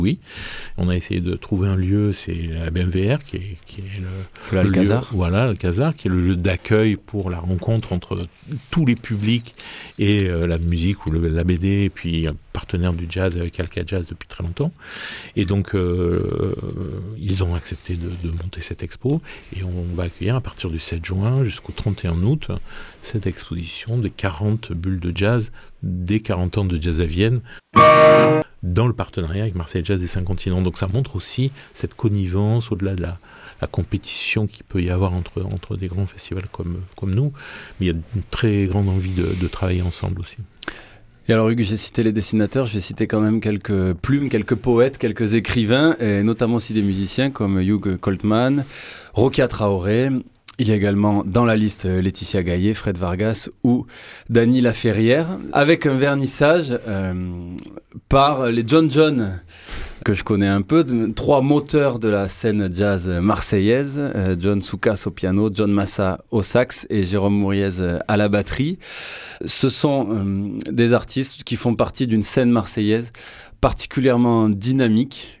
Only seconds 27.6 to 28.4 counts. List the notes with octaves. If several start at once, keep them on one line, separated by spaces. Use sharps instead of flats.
A2 C3 D#3 D#4 D#5 C#6 D6 C#7